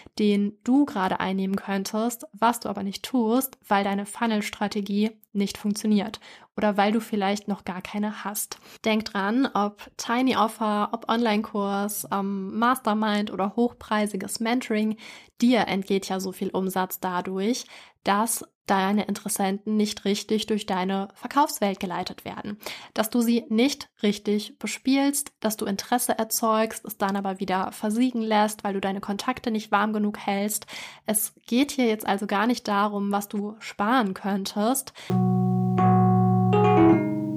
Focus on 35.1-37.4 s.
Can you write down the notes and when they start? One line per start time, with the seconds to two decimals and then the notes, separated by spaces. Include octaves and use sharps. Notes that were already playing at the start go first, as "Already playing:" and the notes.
Already playing: B2 F#3 F#4
35.78 A#2 F#3 F#4
36.53 G#4
36.64 F#4
36.77 E4
36.89 C#3 G#3 D#4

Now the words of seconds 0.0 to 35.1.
den du gerade einnehmen könntest, was du aber nicht tust, weil deine Funnel-Strategie nicht funktioniert oder weil du vielleicht noch gar keine hast. Denk dran, ob Tiny Offer, ob Online-Kurs, ähm, Mastermind oder hochpreisiges Mentoring, dir entgeht ja so viel Umsatz dadurch, dass deine Interessenten nicht richtig durch deine Verkaufswelt geleitet werden. Dass du sie nicht richtig bespielst, dass du Interesse erzeugst, es dann aber wieder versiegen lässt, weil du deine Kontakte nicht warm genug hältst. Es geht hier jetzt also gar nicht darum, was du sparen könntest.